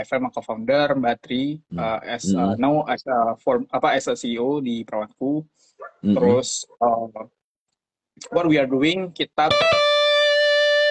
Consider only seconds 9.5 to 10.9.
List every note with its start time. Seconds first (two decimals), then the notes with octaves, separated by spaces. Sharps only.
9.51 D5
9.62 E5
9.73 D5